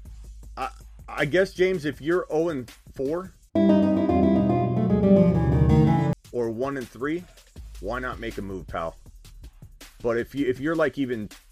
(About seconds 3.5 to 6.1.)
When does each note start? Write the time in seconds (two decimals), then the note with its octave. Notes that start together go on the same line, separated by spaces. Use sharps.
3.55 G3 E4
3.69 D#4
3.82 C4 D#4
3.96 E4
4.09 E2 F4
4.23 E4
4.36 B2 D#4
4.49 F4
4.63 F#3
4.76 A3
4.89 D2 G#3
5.03 G3
5.16 D2 F3
5.34 E3
5.43 C#3
5.52 D#3
5.69 D#3 A3
5.87 E3
5.97 D4